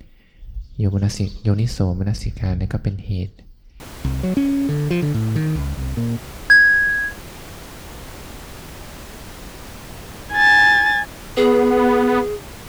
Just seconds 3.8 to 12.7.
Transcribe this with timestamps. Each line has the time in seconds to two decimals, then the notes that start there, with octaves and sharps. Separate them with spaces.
4.05 C2
4.23 F#3
4.37 C#4
4.69 D3
4.90 F3
5.02 D3
5.14 A2
5.35 D#3
5.56 C#2
5.77 C2
5.97 A#2
6.50 G#6
10.33 G#5 A6
11.37 B3 G#4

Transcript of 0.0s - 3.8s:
โยมนสิโยนิโสมนสิการเนี่ยก็เป็นเหตุ